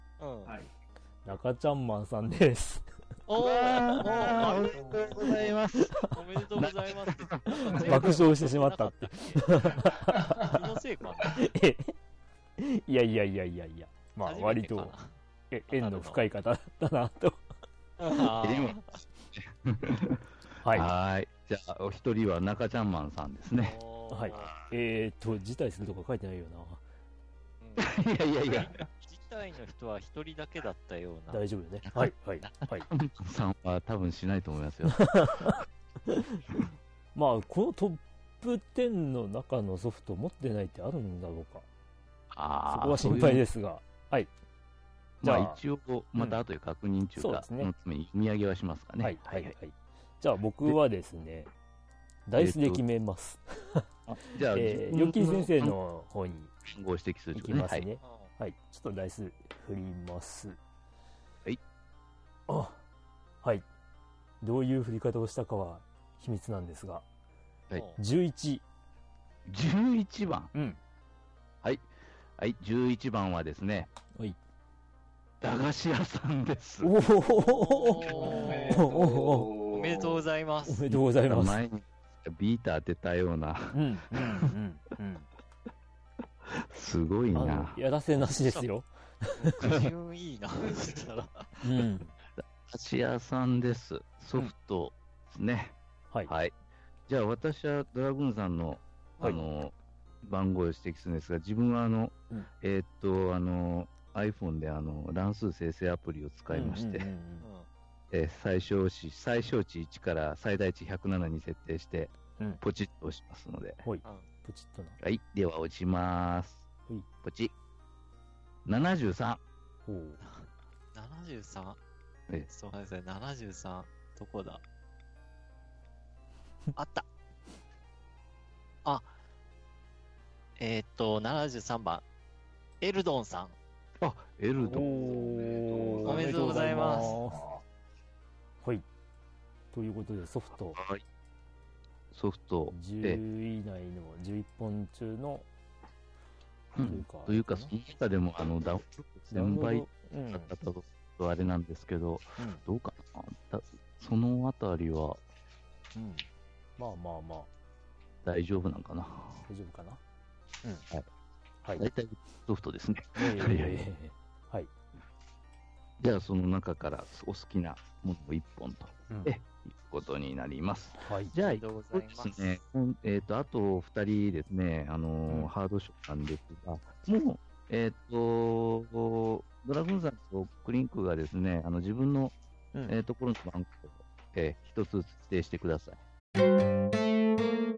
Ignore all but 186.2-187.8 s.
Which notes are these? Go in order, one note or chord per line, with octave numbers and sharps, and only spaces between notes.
G3 F#4 C5
G2 G3
A3
A#3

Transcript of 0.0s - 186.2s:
うん。はい。中ちゃんマンさんです。おーおーおめでとうございます。おめでとうございます。爆笑してしまったって。気のせいかなえいやいやいやいやいや。まあ、割と、え縁の深い方だなと。はい。はい。じゃあ、お一人は中ちゃんマンさんですね。はいえーっと、辞退するとか書いてないよな。う んいやいやいや、自体の人は一人だけだったような。大丈夫よね。はい、はい、はい。さんは多分しないと思いますよ。まあ、このトッ プ10の中のソフト持ってないってあるんだろうか。ああ。そこは心配ですすが。はい。じゃあまあ一応、また後で確認中か、そうですね読み上げはしますかね。はい、はい、はい。じゃあ僕はですね、ダイスで決めます。じゃあ、 えー、ヨッキー先生の方に番号を指摘するね。はい。きますね。うんはい。ちょっとダイス振ります。はい。あ、はい。どういう振り方をしたかは秘密なんですが、はいうん11。11番。うん。はい。はい、11番はですね、はい。駄菓子屋さんです。おおおおめでとうございます。おめでとうございます。前にビーター当てたような、うん、うん、うん、うん。すごいあなの、。やらせなしですよ。基準いいな、そしたら。うん。駄菓子屋さんです。ソフトですね。はい。はい。じゃあ私はドラグーンさんの、あの、番号を指摘するんですが、自分はあの、うんえーっと、あの、iPhone であの、乱数生成アプリを使いまして、うんうんうんう ん えー最小値、最小値1から最大値107に設定して、うんポチッと押しますので。ほい。ポチッとな。はい。では、落ちますはい。ポチ。73。ほう。73? えそうですね、73。どこだ？あった。あ、えーっと、73番。エルドンさん。あ、エルドン。おおめでとうございますはい。ということで、ソフトはい。ソフト、え10位以内の11本中の、うんというかというか、その中でも、あの、ダウンロード1000倍うん。だったとあれなんですけど、うんどうかな？だそのあたりはうん。まあまあまあ、大丈夫なんかな？大丈夫かな？はい。はい。大体ソフトですね。えいやいはい。じゃあ、その中からお好きなものを1本と、うん ことになります。はい。じゃあ、ありがとうございますそうですね。うんえっ、と、あと2人ですね、あのーうんハードショーなんですが、もう、えっ、と、ドラグーンさんとクリンクがですね、あの自分の、うんえーところの番号を、えー一つ指定してください。